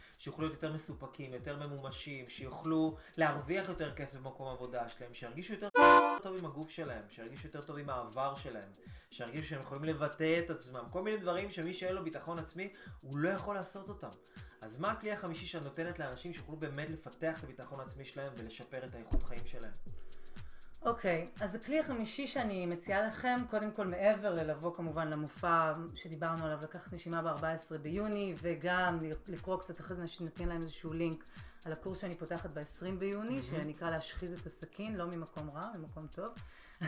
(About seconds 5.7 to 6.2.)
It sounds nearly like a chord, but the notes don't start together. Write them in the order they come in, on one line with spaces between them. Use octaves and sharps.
B4 D4 F4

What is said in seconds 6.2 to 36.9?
טוב עם הגוף שלהם, שירגישו יותר טוב עם העבר שלהם, שירגישו שהם יכולים לבטא את עצמם, כל מיני דברים שמי שאין לו ביטחון עצמי, הוא לא יכול לעשות אותם. אז מה הכלי החמישי שאת נותנת לאנשים שיוכלו באמת לפתח את הביטחון העצמי שלהם ולשפר את האיכות חיים שלהם? אוקיי, אז הכלי החמישי שאני מציעה לכם, קודם כל מעבר ללבוא כמובן למופע שדיברנו עליו, לקחת נשימה ב-14 ביוני, וגם לקרוא קצת אחרי זה, שניתן להם איזשהו לינק על הקורס שאני פותחת ב-20 ביוני, שנקרא להשחיז את הסכין, לא ממקום רע, ממקום טוב,